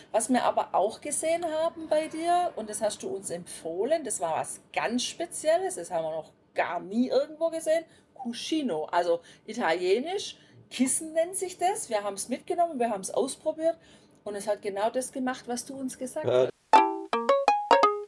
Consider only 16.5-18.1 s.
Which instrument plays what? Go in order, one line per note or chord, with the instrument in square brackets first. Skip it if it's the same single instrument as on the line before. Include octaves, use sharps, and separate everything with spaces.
[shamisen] E4 G4 A5
A#3
C#5
G#5
C5 C#5 A#5
G#4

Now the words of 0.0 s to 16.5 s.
Was wir aber auch gesehen haben bei dir, und das hast du uns empfohlen, das war was ganz Spezielles, das haben wir noch gar nie irgendwo gesehen, Cuscino, also italienisch. Kissen nennt sich das. Wir haben es mitgenommen, wir haben es ausprobiert und es hat genau das gemacht, was du uns gesagt ja, hast.